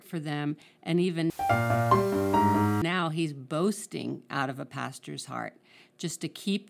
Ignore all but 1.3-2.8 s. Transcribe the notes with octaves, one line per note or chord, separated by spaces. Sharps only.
G5
A#2 F5
A#2
G3 C6
G2
G#2 A#5
G#2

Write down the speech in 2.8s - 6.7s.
now he's boasting out of a pastor's heart just to keep